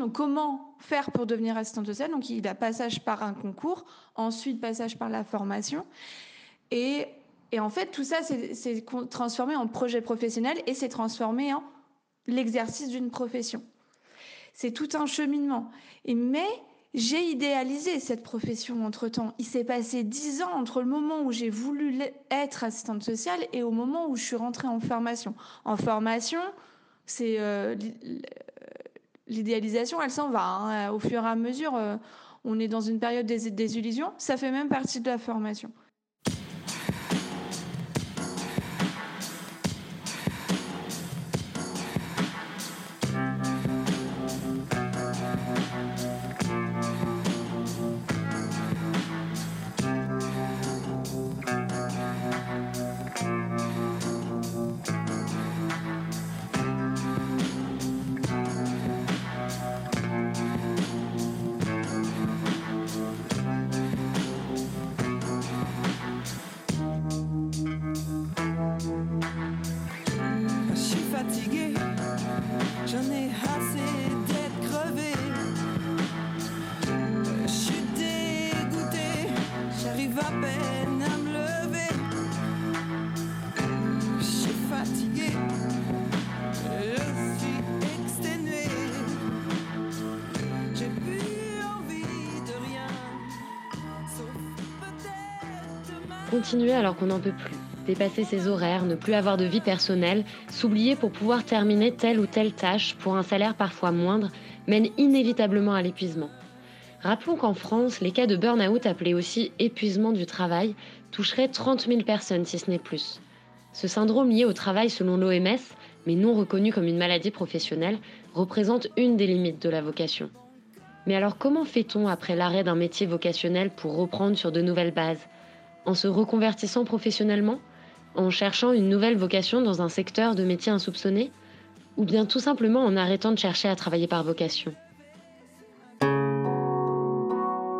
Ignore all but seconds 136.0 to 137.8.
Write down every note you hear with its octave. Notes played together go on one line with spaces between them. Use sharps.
A2 C#3
F#3 B3 F#4
A2
F#3 B3 F#4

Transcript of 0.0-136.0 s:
Donc, comment faire pour devenir assistante sociale? Donc, il y a passage par un concours, ensuite passage par la formation. Et, et en fait, tout ça, c'est transformé en projet professionnel et c'est transformé en l'exercice d'une profession. C'est tout un cheminement. Et mais j'ai idéalisé cette profession entre-temps. Il s'est passé dix ans entre le moment où j'ai voulu être assistante sociale et au moment où je suis rentrée en formation. En formation, c'est euh, l'idéalisation, elle s'en va. Hein. Au fur et à mesure, euh, on est dans une période des, des illusions. Ça fait même partie de la formation. Continuer alors qu'on n'en peut plus. Dépasser ses horaires, ne plus avoir de vie personnelle, s'oublier pour pouvoir terminer telle ou telle tâche pour un salaire parfois moindre, mène inévitablement à l'épuisement. Rappelons qu'en France, les cas de burn-out, appelés aussi épuisement du travail, toucheraient 30 000 personnes, si ce n'est plus. Ce syndrome lié au travail selon l'OMS, mais non reconnu comme une maladie professionnelle, représente une des limites de la vocation. Mais alors comment fait-on après l'arrêt d'un métier vocationnel pour reprendre sur de nouvelles bases? En se reconvertissant professionnellement En cherchant une nouvelle vocation dans un secteur de métier insoupçonné Ou bien tout simplement en arrêtant de chercher à travailler par vocation.